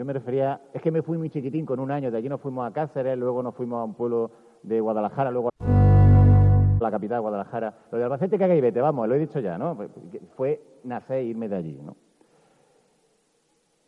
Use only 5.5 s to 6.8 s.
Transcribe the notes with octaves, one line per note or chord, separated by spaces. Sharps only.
G1 B3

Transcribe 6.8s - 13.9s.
a la capital de Guadalajara. Lo de Albacete, caga y vete, vamos, lo he dicho ya, ¿no? Fue nacer e irme de allí, ¿no?